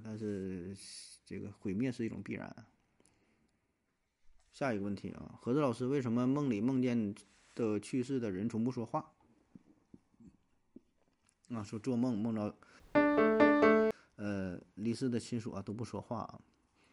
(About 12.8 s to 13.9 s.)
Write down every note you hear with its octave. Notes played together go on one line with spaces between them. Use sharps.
D4
A3
D4
A3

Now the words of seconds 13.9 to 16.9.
呃，离世的亲属啊都不说话啊，